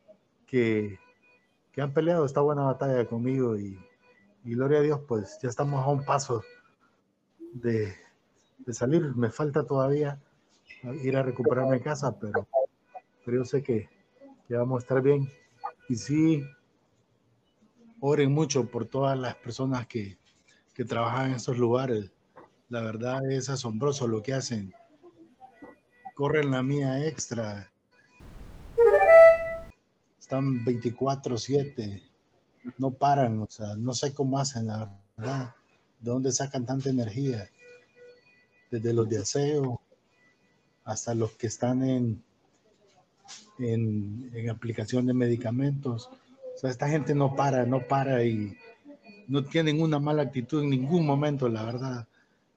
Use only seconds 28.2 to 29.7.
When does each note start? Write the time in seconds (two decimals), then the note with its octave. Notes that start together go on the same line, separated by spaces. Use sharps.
28.78 A#4
28.85 G#4
28.92 D5
28.99 G5
29.07 E5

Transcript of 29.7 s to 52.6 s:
Están 24/7. No paran. O sea, no sé cómo hacen, la verdad. ¿De dónde sacan tanta energía? Desde los de aseo hasta los que están en, en, en aplicación de medicamentos o sea, esta gente no para, no para y no tienen una mala actitud en ningún momento, la verdad.